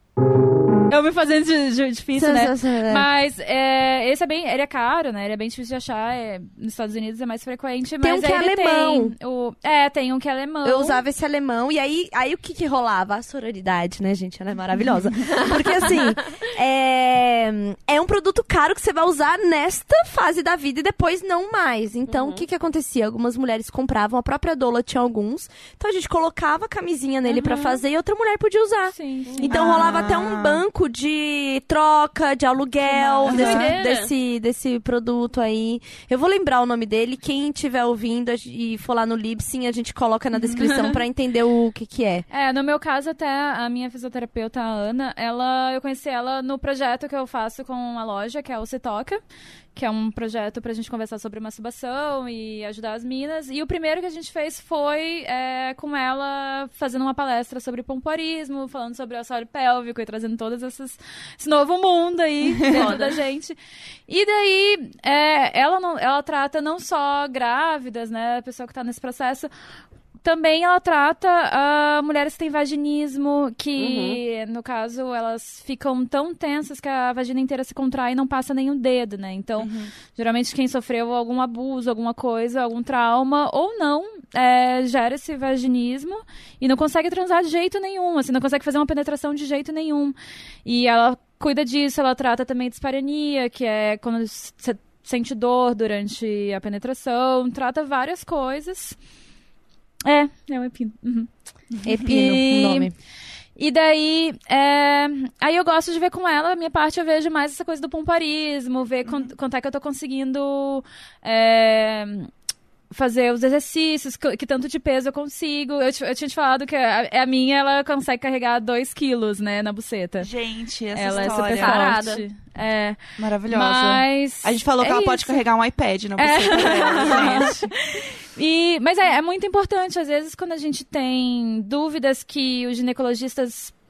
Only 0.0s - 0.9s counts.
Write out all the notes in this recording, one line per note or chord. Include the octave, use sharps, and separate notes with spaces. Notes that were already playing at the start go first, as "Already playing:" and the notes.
C3 G#4
C3
D#3
G#3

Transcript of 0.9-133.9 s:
eu me fazendo de, de difícil, né? Mas é, esse é bem, ele é caro, né? Ele é bem difícil de achar. é, nos Estados Unidos é mais frequente, mas um que é alemão. tem o, é, tem um que é alemão. Eu usava esse alemão, e aí, aí o que que rolava? A sororidade, né, gente? Ela é maravilhosa. Porque, assim, é, é um produto caro que você vai usar nesta fase da vida e depois não mais. Então, o que que acontecia? Algumas mulheres compravam, a própria Dola tinha alguns. Então, a gente colocava a camisinha nele pra fazer e outra mulher podia usar. Sim, sim. Então Ah. rolava até um banco de troca, de aluguel desse, desse, desse produto aí. Eu vou lembrar o nome dele. Quem estiver ouvindo e for lá no Libsyn, a gente coloca na descrição pra entender o que que é. É, no meu caso, até a minha fisioterapeuta, a Ana, ela, eu conheci ela no projeto que eu faço com a loja, que é o Se Toca, que é um projeto pra gente conversar sobre masturbação e ajudar as minas. E o primeiro que a gente fez foi é, com ela fazendo uma palestra sobre pompoarismo, falando sobre o assoalho pélvico e trazendo todos esses, esse novo mundo aí dentro da gente. E daí, é, ela, não, ela trata não só grávidas, né, a pessoa que tá nesse processo, também ela trata ah, mulheres que têm vaginismo, que, no caso, elas ficam tão tensas que a vagina inteira se contrai e não passa nem o dedo, né? Então, geralmente quem sofreu algum abuso, alguma coisa, algum trauma, ou não, é, gera esse vaginismo e não consegue transar de jeito nenhum, assim, não consegue fazer uma penetração de jeito nenhum. E ela cuida disso, ela trata também dispareunia, que é quando você sente dor durante a penetração, trata várias coisas. É, é um epino. Uhum. Epino, E- o nome. E daí, é, aí eu gosto de ver com ela, a minha parte eu vejo mais essa coisa do pomparismo, ver quan- quanto é que eu tô conseguindo é, fazer os exercícios, que, que tanto de peso eu consigo. Eu, eu tinha te falado que a, a minha, ela consegue carregar 2 quilos, né, na buceta. Gente, essa ela é história super Parada. forte. É, maravilhosa. mas... A gente falou que é ela pode isso. carregar um iPad na É. buceta dela, gente. E, mas é, é muito importante, às vezes, quando a gente tem dúvidas que os ginecologistas